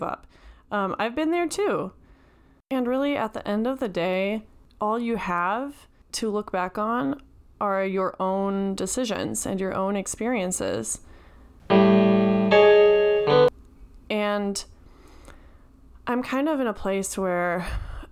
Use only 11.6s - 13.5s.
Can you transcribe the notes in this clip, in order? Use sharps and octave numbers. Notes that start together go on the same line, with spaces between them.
A2 G3
G#4 C#5 D#5 A5
D3 B3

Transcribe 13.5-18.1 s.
And I'm kind of in a place where